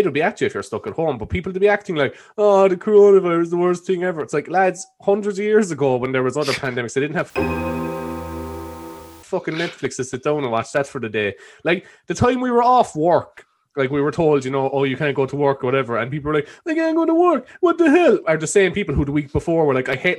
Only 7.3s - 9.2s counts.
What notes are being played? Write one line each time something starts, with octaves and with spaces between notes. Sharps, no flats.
E2 G4 C5 D#7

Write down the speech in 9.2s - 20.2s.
fucking Netflix to sit down and watch that for the day. Like the time we were off work. Like we were told, you know, oh, you can't go to work or whatever, and people were like, "I can't go to work. What the hell?" Are the same people who the week before were like, "I hate